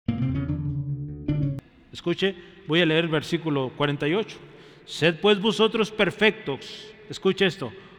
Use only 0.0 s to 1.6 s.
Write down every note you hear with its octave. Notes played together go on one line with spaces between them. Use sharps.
A#2 C#3 A#3
C3 C4
E2
C#3 C#4
E2 D3 D4
C#3
D2
D2
D2 D3 D4
C#3 C#4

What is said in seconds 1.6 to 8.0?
Escuche, voy a leer el versículo 48. Sed pues vosotros perfectos, escuche esto,